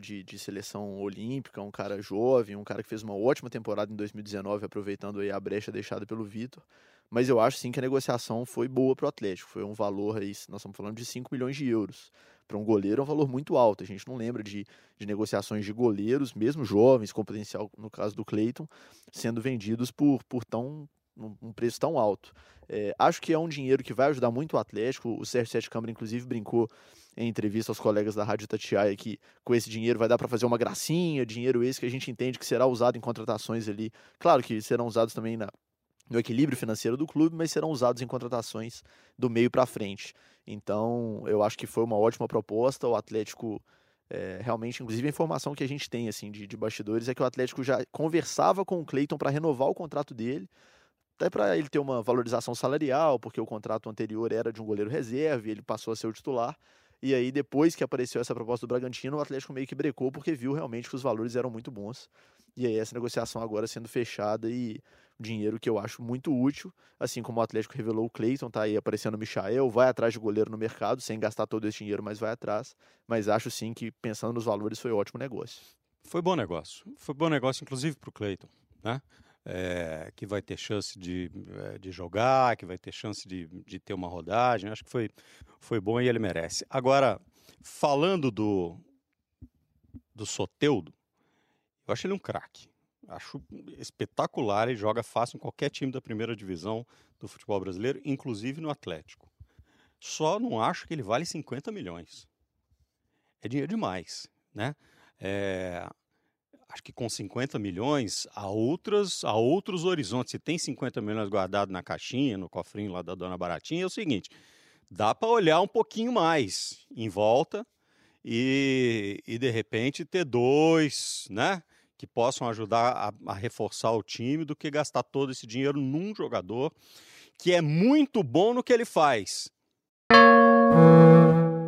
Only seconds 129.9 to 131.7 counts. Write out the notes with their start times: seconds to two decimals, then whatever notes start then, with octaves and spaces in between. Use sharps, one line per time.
130.10 A#3 C#5
130.73 E3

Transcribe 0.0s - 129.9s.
de, de seleção olímpica, um cara jovem, um cara que fez uma ótima temporada em 2019, aproveitando aí a brecha deixada pelo Vitor. Mas eu acho sim que a negociação foi boa para o Atlético. Foi um valor aí, nós estamos falando de 5 milhões de euros. Para um goleiro é um valor muito alto. A gente não lembra de, de negociações de goleiros, mesmo jovens, com potencial, no caso do Cleiton, sendo vendidos por, por tão um preço tão alto. É, acho que é um dinheiro que vai ajudar muito o Atlético. O Sérgio Sete Câmara, inclusive, brincou em entrevista aos colegas da Rádio Tatiaia que com esse dinheiro vai dar para fazer uma gracinha, dinheiro esse que a gente entende que será usado em contratações ali. Claro que serão usados também na, no equilíbrio financeiro do clube, mas serão usados em contratações do meio para frente. Então, eu acho que foi uma ótima proposta. O Atlético é, realmente, inclusive a informação que a gente tem assim de, de bastidores é que o Atlético já conversava com o Cleiton para renovar o contrato dele até para ele ter uma valorização salarial, porque o contrato anterior era de um goleiro reserva e ele passou a ser o titular. E aí, depois que apareceu essa proposta do Bragantino, o Atlético meio que brecou porque viu realmente que os valores eram muito bons. E aí, essa negociação agora sendo fechada e dinheiro que eu acho muito útil. Assim como o Atlético revelou o Cleiton, tá aí aparecendo o Michael, vai atrás de goleiro no mercado, sem gastar todo esse dinheiro, mas vai atrás. Mas acho sim que, pensando nos valores, foi um ótimo negócio. Foi bom negócio. Foi bom negócio, inclusive, para o Cleiton. Né? É, que vai ter chance de, eh, de jogar, que vai ter chance de, de ter uma rodagem. Acho que foi, foi bom e ele merece. Agora, falando do, do Soteudo, eu acho ele um craque. Acho espetacular e joga fácil em qualquer time da primeira divisão do futebol brasileiro, inclusive no Atlético. Só não acho que ele vale 50 milhões. É dinheiro demais, né? É, acho que com 50 milhões há, outras, há outros horizontes. Se tem 50 milhões guardado na caixinha, no cofrinho lá da dona Baratinha, é o seguinte: dá para olhar um pouquinho mais em volta e, e de repente ter dois, né? Que possam ajudar a, a reforçar o time do que gastar todo esse dinheiro num jogador que é muito bom no que ele faz,